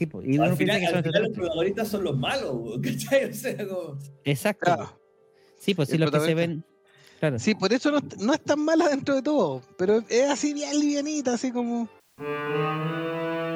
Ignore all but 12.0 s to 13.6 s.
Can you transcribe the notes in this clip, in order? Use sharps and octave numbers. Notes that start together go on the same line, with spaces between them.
D3
D#3
E3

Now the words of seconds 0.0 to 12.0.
pues, Y Al uno final, que son al final los protagonistas son los malos, ¿cachai? O sea, como... Exacto. Claro. Sí, pues sí, los que se ven. Claro. Sí, por eso no, no es tan mala dentro de todo, pero es así bien livianita, así como...